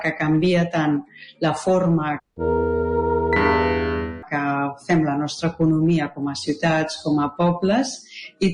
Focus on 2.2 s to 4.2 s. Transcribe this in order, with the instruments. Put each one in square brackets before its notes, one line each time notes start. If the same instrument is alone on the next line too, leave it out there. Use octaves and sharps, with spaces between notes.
[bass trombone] E2 [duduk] A#4
[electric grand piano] G2 B6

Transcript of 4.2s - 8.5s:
que fem la nostra economia com a ciutats, com a pobles i